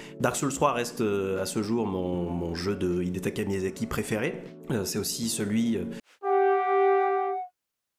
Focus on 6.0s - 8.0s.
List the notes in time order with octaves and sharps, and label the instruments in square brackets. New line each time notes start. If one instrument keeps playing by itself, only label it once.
[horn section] G4 [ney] F#5